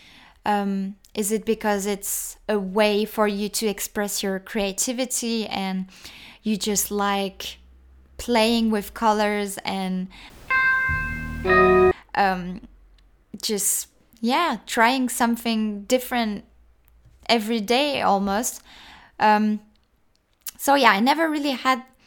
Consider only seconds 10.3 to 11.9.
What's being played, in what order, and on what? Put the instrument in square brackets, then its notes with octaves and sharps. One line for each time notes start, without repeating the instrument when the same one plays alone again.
[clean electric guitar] C5
[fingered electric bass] D#1
[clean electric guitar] F#3 E4 D#5 [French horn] F#4